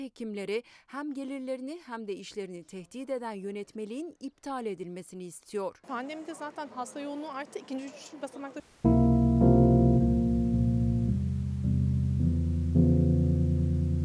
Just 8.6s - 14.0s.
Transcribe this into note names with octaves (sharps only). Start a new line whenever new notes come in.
C#2 C3 F3 A#3 E4
C#2 C3 F3 A#3 E4
C2 A#2 F3 A#3
C2 A#2 F3 A#3
E2 C3 G3
E2 C3 G3
E2 C#3 F3
E2 C#3 F3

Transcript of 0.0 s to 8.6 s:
hekimleri hem gelirlerini hem de işlerini tehdit eden yönetmeliğin iptal edilmesini istiyor. Pandemide zaten hasta yoğunluğu arttı. İkinci, üçüncü basamakta